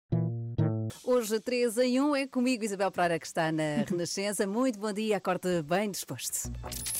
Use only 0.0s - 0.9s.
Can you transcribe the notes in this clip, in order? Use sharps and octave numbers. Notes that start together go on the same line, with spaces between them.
A#2 E3
A2 D#3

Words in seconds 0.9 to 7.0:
Hoje, 3 em 1, é comigo, Isabel Pereira, que está na Renascença. Muito bom dia, acorde bem disposto.